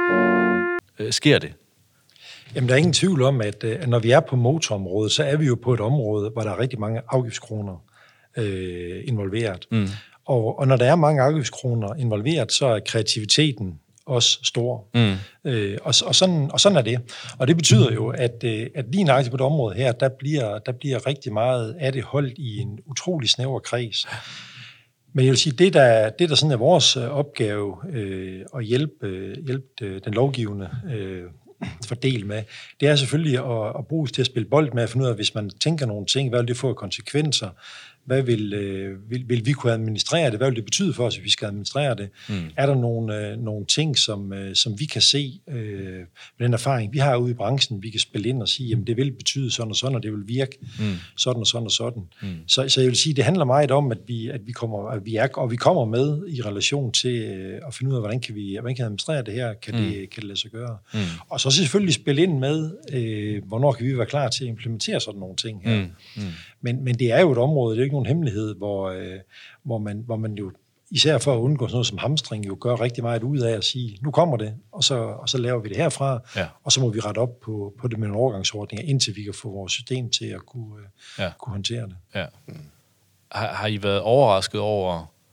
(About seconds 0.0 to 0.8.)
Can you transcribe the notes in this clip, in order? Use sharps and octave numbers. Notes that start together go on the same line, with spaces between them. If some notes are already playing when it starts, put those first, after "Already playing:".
Already playing: F4
F#2 D3 F#3 A#3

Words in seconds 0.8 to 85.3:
øh, sker det? Jamen, der er ingen tvivl om, at, øh, at når vi er på motorområdet, så er vi jo på et område, hvor der er rigtig mange afgiftskroner øh, involveret. Mm. Og, og når der er mange afgiftskroner involveret, så er kreativiteten også stor. Mm. Øh, og, og, sådan, og sådan er det. Og det betyder jo, at, øh, at lige nøjagtigt på det område her, der bliver, der bliver rigtig meget af det holdt i en utrolig snæver kreds. Men jeg vil sige, det der, det der sådan er vores øh, opgave øh, at hjælpe, øh, hjælpe øh, den lovgivende øh, fordel med, det er selvfølgelig at, at bruges til at spille bold med, at finde ud af, hvis man tænker nogle ting, hvad vil det få konsekvenser? Hvad vil, øh, vil, vil vi kunne administrere det? Hvad vil det betyde for os, hvis vi skal administrere det? Mm. Er der nogle, øh, nogle ting, som, øh, som vi kan se øh, med den erfaring, vi har ude i branchen, vi kan spille ind og sige, jamen det vil betyde sådan og sådan, og det vil virke mm. sådan og sådan og sådan. Mm. Så, så jeg vil sige, det handler meget om, at vi, at vi kommer, at vi er, og vi kommer med i relation til øh, at finde ud af, hvordan kan vi hvordan kan administrere det her, kan, mm. det, kan det lade sig gøre? Mm. Og så selvfølgelig spille ind med, øh, hvornår kan vi være klar til at implementere sådan nogle ting her. Mm. Mm. Men, men det er jo et område, det er ikke nogen hemmelighed, hvor, øh, hvor, man, hvor man jo især for at undgå sådan noget som hamstring, jo gør rigtig meget ud af at sige, nu kommer det, og så, og så laver vi det herfra, ja. og så må vi rette op på, på det med en overgangsordning, indtil vi kan få vores system til at kunne, øh, ja. kunne håndtere det. Ja. Har, har I været overrasket over